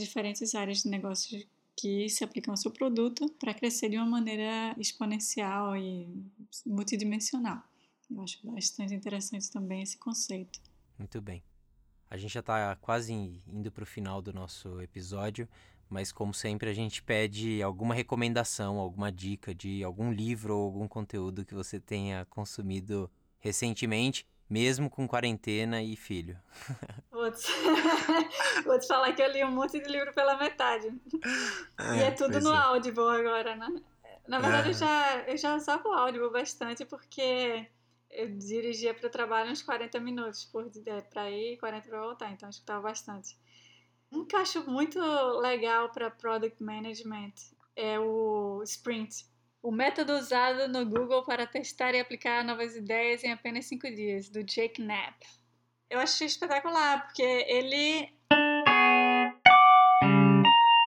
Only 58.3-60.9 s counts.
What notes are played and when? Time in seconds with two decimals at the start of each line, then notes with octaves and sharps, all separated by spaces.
58.31 D4
58.67 B3 G#4 C#5
59.46 F#5 D6
60.02 C#3 G3
60.45 A#5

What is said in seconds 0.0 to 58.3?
diferentes áreas de negócio que se aplicam ao seu produto para crescer de uma maneira exponencial e multidimensional. Eu acho bastante interessante também esse conceito. Muito bem. A gente já está quase indo para o final do nosso episódio, mas como sempre a gente pede alguma recomendação, alguma dica de algum livro ou algum conteúdo que você tenha consumido recentemente, mesmo com quarentena e filho. Vou te, Vou te falar que eu li um monte de livro pela metade. É, e é tudo no é. Audible agora, né? Na verdade, é. eu, já, eu já usava o Audible bastante porque eu dirigia para o trabalho uns 40 minutos por é, para ir e 40 para voltar, então eu escutava bastante. Um que eu acho muito legal para product management é o Sprint. O método usado no Google para testar e aplicar novas ideias em apenas 5 dias, do Jake Knapp. Eu achei espetacular, porque ele